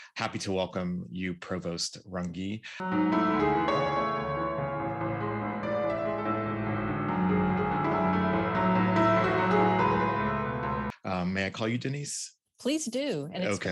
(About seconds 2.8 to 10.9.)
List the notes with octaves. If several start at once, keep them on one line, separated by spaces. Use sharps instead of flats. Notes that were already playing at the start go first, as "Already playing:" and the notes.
Already playing: F#3
G#2
A3 E4
D2
G#4
E3
C#5
C#3
A3
D2
E3
C#3
A1
A1
G#3
A2
A1 D5
A1
E5
G#3
A4
A2
G#1
G#1
D3
F#2
G#1 G#4
G#1
G#4
D3
E4
F#2
A3
A1
F#3
A2
A3 E4
A1
F#4
F#3
G#4
A2
C#2 B4
C#2
A3
B2
C#2